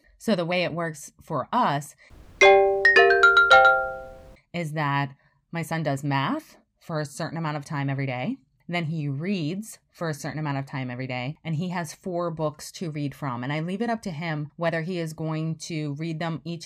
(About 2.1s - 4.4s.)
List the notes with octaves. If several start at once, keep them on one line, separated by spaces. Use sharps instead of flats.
G4 D5 G5 C7
A#6
G4 A#4 F5 A6
G6
F6
F6
C5 E5 G5 F6
F6